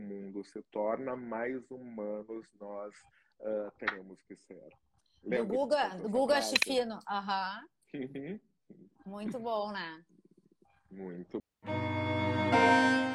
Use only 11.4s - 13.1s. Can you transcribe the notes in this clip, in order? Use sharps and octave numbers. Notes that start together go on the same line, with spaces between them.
G2 B2 D#4
C4 A#4 F5